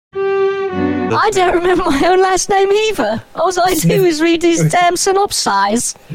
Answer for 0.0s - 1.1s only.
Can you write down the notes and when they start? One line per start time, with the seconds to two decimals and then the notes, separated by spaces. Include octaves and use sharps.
0.17 G4
0.72 F#2 F#3 B3 D4 F#4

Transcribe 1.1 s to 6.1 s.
I don't remember my own last name either. All I do is read these damn synopses.